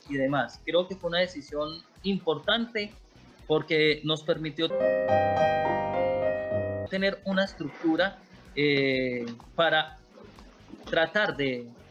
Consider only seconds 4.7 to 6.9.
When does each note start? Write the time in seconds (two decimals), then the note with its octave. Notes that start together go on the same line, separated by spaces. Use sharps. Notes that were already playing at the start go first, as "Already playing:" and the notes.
Already playing: G3 C5
4.80 C4 D#5
5.08 G2 D#5 G5
5.36 G1 D#5 G5
5.65 G3 F5 A#5
5.93 C4 C5 F5
6.22 C4 D#5
6.51 G2 D#5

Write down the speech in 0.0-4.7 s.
y demás. Creo que fue una decisión importante porque nos permitió